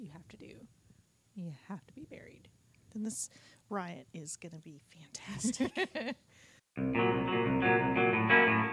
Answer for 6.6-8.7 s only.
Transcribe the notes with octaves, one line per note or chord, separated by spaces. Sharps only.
C2
A#2 F#3
C2
A#2 F#3
C2
A#2 F#3
C2
A#2 F#3
A2
F#3 A#3 C#4 E4
A2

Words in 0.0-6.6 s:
you have to do. You have to be buried. Then this riot is going to be fantastic.